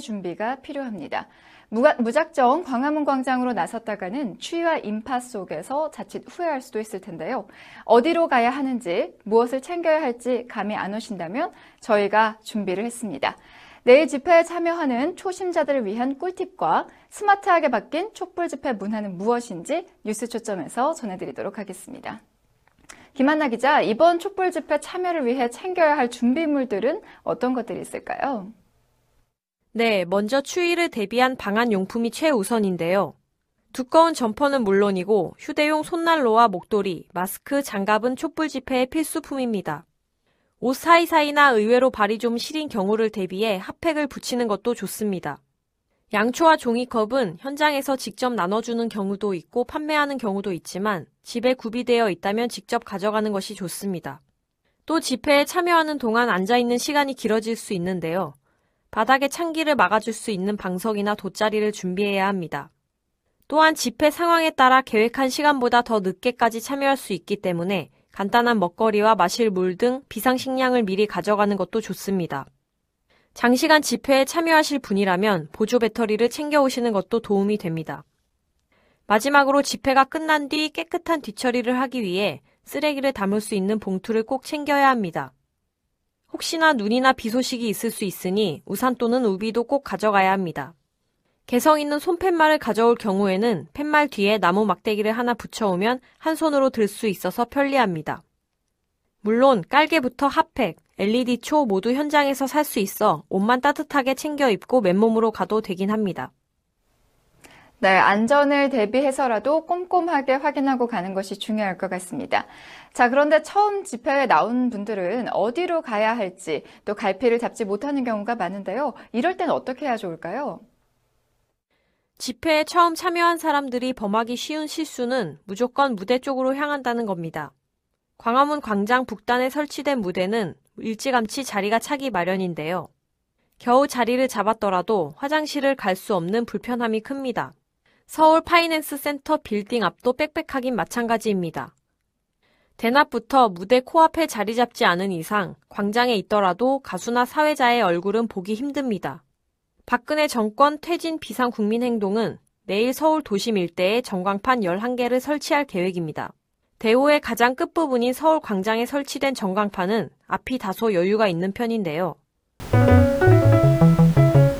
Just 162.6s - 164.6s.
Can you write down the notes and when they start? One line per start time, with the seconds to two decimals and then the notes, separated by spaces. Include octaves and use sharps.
162.73 A2 B3
162.81 C#4
162.88 B3
162.91 F#2
162.97 C#4
163.21 F#4
163.27 A2 E4
163.42 A2 C#4
163.52 E4
163.63 C#3
163.81 E3
163.99 E3
164.17 C#3 E4
164.34 C#3 C#4